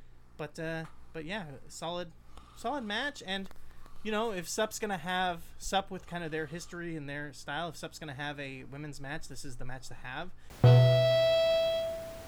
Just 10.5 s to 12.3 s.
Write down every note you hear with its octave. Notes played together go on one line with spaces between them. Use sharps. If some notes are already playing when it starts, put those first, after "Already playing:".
B2 E5